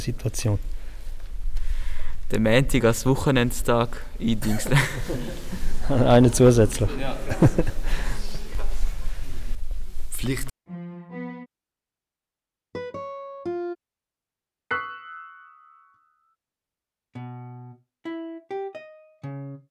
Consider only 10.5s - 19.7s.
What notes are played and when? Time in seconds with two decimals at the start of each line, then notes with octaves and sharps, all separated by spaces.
10.68 F3
11.12 B3
12.75 B4
12.94 C#5
13.45 F4
14.71 C#6 D#6 E6 F#6 B6 C7
17.15 B2
18.05 E4
18.51 G4
18.75 D#5
19.23 C#3